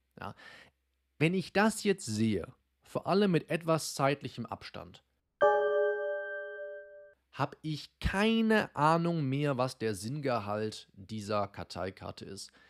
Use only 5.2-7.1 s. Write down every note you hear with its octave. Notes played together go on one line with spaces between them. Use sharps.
G#4 D5 G6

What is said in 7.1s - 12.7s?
habe ich keine Ahnung mehr, was der Sinngehalt dieser Karteikarte ist.